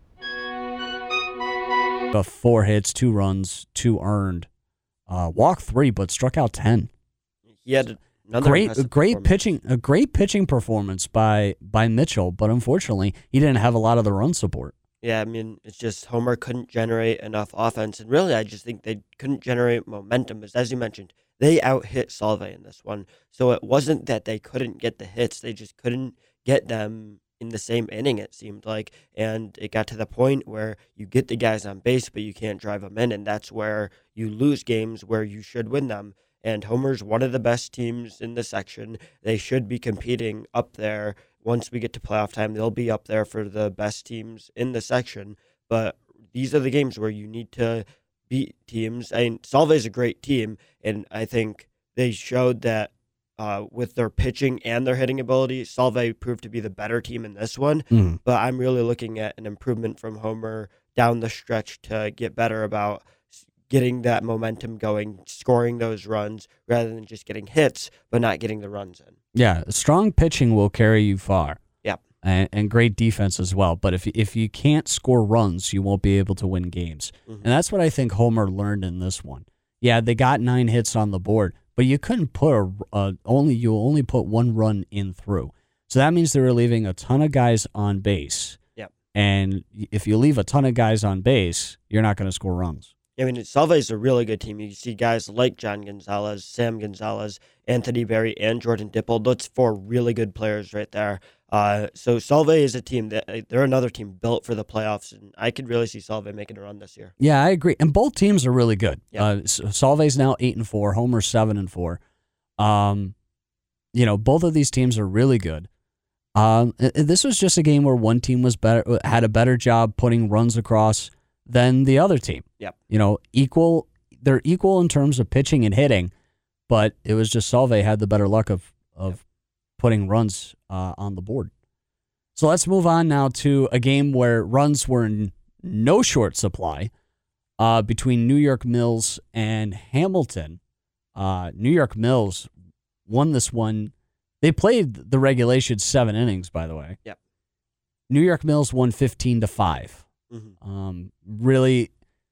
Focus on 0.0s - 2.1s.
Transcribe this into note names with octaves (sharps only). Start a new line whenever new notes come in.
B3 F#4 G#6
F#6
D#6
B3 F#4 B5
B5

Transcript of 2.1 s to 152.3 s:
up four hits, two runs, two earned. Uh, walked three, but struck out ten. He had another great, great pitching, a great pitching performance by by Mitchell, but unfortunately, he didn't have a lot of the run support. Yeah, I mean, it's just Homer couldn't generate enough offense, and really, I just think they couldn't generate momentum. As as you mentioned, they out hit Solvay in this one, so it wasn't that they couldn't get the hits; they just couldn't get them in the same inning. It seemed like, and it got to the point where you get the guys on base, but you can't drive them in, and that's where you lose games where you should win them. And Homer's one of the best teams in the section. They should be competing up there once we get to playoff time, they'll be up there for the best teams in the section. But these are the games where you need to beat teams. I mean, Solvay is a great team, and I think they showed that uh, with their pitching and their hitting ability, Solvay proved to be the better team in this one. Mm. But I'm really looking at an improvement from Homer down the stretch to get better about getting that momentum going, scoring those runs rather than just getting hits but not getting the runs in. Yeah, strong pitching will carry you far. Yep. And, and great defense as well. But if if you can't score runs, you won't be able to win games. Mhm. And that's what I think Homer learned in this one. Yeah, they got nine hits on the board, but you couldn't put a, a uh, only you only put one run in through. So that means they were leaving a ton of guys on base. Yep. And if you leave a ton of guys on base, you're not going to score runs. I mean, Solvay is a really good team. You see guys like John Gonzalez, Sam Gonzalez, Anthony Berry, and Jordan Dipple. That's four really good players right there. Uh, so Solvay is a team that they're another team built for the playoffs, and I could really see Solvay making a run this year. Yeah, I agree. And both teams are really good. Yeah. Uh, Solvay's now eight and four. Homer's seven and four. Um, you know, both of these teams are really good. Um, this was just a game where one team was better, had a better job putting runs across than the other team. Yep. You know, equal. They're equal in terms of pitching and hitting, but it was just Solvay had the better luck of of putting runs uh, on the board. So let's move on now to a game where runs were in no short supply uh, between New York Mills and Hamilton. Uh, New York Mills won this one. They played the regulation seven innings, by the way. Yep. New York Mills won 15 to 5. Mhm. Um, really,